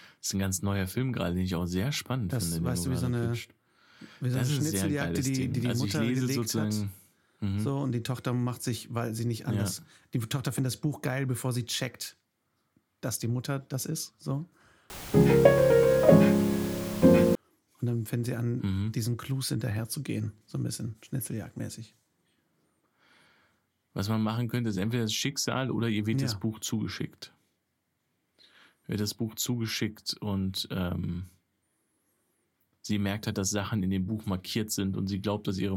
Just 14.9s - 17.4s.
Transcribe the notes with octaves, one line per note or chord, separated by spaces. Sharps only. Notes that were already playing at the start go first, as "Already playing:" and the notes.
C#2 C#3 F3 G#4
A#4
C#5
C5
A#4
C5
D#5
G#2 F3 G#3 C#4 C#5
G#1 F#2 F3 A#3 C5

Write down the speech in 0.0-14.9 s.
ist ein ganz neuer Film gerade, den ich auch sehr spannend das, finde. Weißt du, wie so eine, wie so eine Schnitzeljagd, die die, die, die also Mutter gelegt sozusagen, hat. Mhm. So, und die Tochter macht sich, weil sie nicht anders. Ja. Die Tochter findet das Buch geil, bevor sie checkt, dass die Mutter das ist. So.